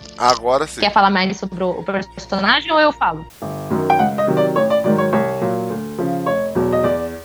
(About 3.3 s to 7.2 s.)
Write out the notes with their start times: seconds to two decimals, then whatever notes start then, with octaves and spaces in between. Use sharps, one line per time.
3.42 G1
3.70 F#2 D#3 F#3
3.90 G5
3.99 C#2 F#5
4.18 D#5
4.27 C3 D#3 F#3
4.37 D5
4.56 A1 C#5
4.70 D5
4.84 G#2 D#3 F#3 D5
4.98 C#5
5.13 C2 C#5
5.41 A#2 F#3
5.70 D2
5.98 C#3 F3
6.26 F1 C#5
6.55 E2 B2 F#3
6.73 D#5
6.83 E2 D5